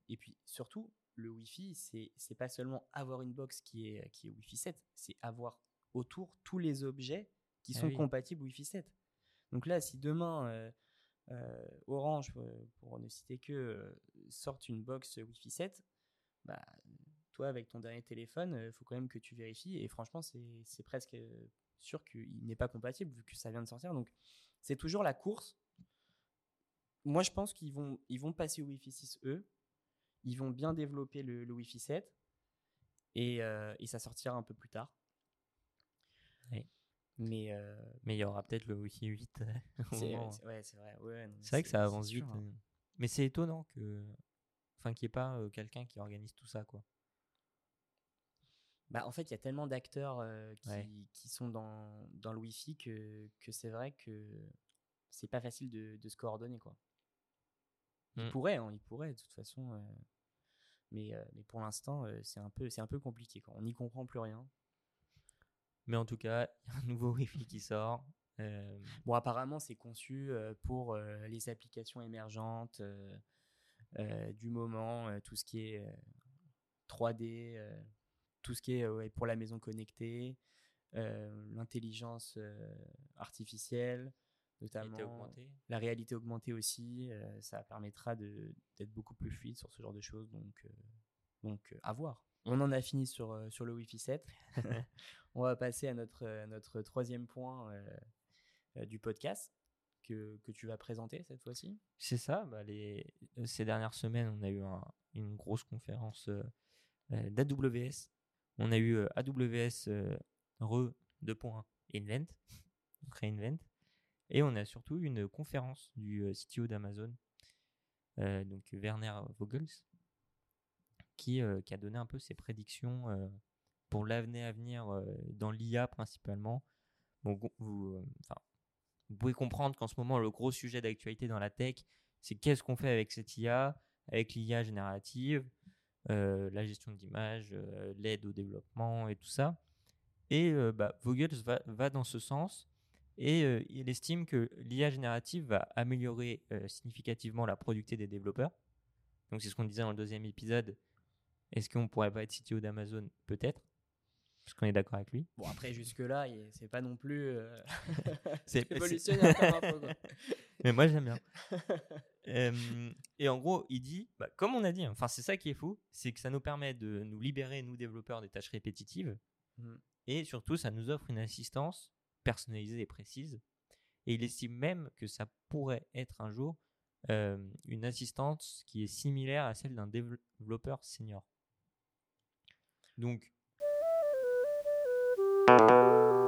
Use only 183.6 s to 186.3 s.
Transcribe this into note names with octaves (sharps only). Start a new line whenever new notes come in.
D5
E5
D5
C5
B4
D5
D5
B4
G4
B2 A4
A2
B2 B4
G4
A4
G4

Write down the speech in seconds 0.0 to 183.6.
Et puis surtout, le Wi-Fi, c'est c'est pas seulement avoir une box qui est qui est Wi-Fi 7, c'est avoir autour tous les objets qui ah sont compatibles Wi-Fi 7. Donc là, si demain euh, euh, Orange, euh, pour ne citer que, sorte une box Wi-Fi 7, bah, toi, avec ton dernier téléphone, il faut quand même que tu vérifies. Et franchement, c'est presque sûr qu'il n'est pas compatible vu que ça vient de sortir. Donc, c'est toujours la course. Moi, je pense qu'ils vont, ils vont passer au Wi-Fi 6E ils vont bien développer le, Wi-Fi 7 et, euh, et, ça sortira un peu plus tard. Mais euh, mais il y aura peut-être le Wi-Fi 8. c'est ouais, vrai. Ouais, c'est vrai que ça avance vite. Hein. Mais c'est étonnant que, enfin, qu'il n'y ait pas euh, quelqu'un qui organise tout ça, quoi. Bah, en fait, il y a tellement d'acteurs qui, qui, sont dans, dans le Wi-Fi que, que c'est vrai que c'est pas facile de, de, se coordonner, quoi. Il mm. pourrait, hein, il pourrait, de toute façon. Mais, euh, mais pour l'instant, euh, c'est un, peu, un peu compliqué. Quoi. On n'y comprend plus rien. Mais en tout cas, il y a un nouveau Wi-Fi qui sort. Euh, Bon, apparemment, c'est conçu euh, pour euh, les applications émergentes euh, euh, du moment, euh, tout ce qui est euh, 3D, euh, tout ce qui est euh, ouais, pour la maison connectée, euh, l'intelligence euh, artificielle, notamment la réalité augmentée aussi. euh, ça permettra de- d'être beaucoup plus fluide sur ce genre de choses. Donc, euh, donc euh, à voir. On en a fini sur, euh, sur le Wi-Fi 7. On va passer à notre, euh, notre troisième point euh, euh, du podcast que, tu vas présenter cette fois-ci? C'est ça. Bah, les... Ces dernières semaines, on a eu un- une grosse conférence euh, euh, d'AWS. On a eu euh, AWS euh, Re 2.1 Invent, donc Reinvent. Et on a surtout eu une conférence du euh, CTO d'Amazon, euh, donc Werner Vogels, qui, euh, a donné un peu ses prédictions euh, pour l'avenir à venir euh, dans l'IA principalement. Bon, vous, euh, vous pouvez comprendre qu'en ce moment, le gros sujet d'actualité dans la tech, c'est qu'est-ce qu'on fait avec cette IA, avec l'IA générative, euh, la gestion d'images, euh, l'aide au développement et tout ça. Et euh, bah, Vogels va, dans ce sens et il estime que l'IA générative va améliorer significativement la productivité des développeurs. Donc c'est ce qu'on disait dans le deuxième épisode. Est-ce qu'on pourrait pas être CTO d'Amazon? Peut-être. Parce qu'on est d'accord avec lui. Bon, après, jusque-là, c'est pas non plus euh, C'est révolutionnaire. Mais moi, j'aime bien. Euh, et en gros, il dit, bah, comme on a dit, hein, enfin, c'est ça qui est fou, c'est que ça nous permet de nous libérer, nous développeurs, des tâches répétitives. Mhm. Et surtout, ça nous offre une assistance personnalisée et précise. Et il estime même que ça pourrait être un jour euh, une assistance qui est similaire à celle d'un développeur senior. Donc,